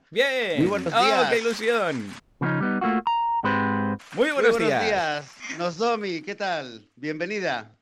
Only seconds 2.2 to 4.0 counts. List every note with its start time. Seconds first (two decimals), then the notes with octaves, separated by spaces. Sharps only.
2.41 C#3 F3 A3 B3 C#4 D#4
2.61 G3 B3 D#4
2.81 A3 A#3 F4 F#4
3.07 A#5
3.44 G#2 G#3 C4 G4 B4 C5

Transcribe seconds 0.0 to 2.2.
Bien. Muy buenos oh, días. qué ilusión.